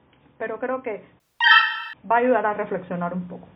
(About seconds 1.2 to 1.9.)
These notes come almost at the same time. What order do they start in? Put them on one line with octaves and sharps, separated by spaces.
A#5 G6 A5 E6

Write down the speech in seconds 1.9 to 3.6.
va a ayudar a reflexionar un poco.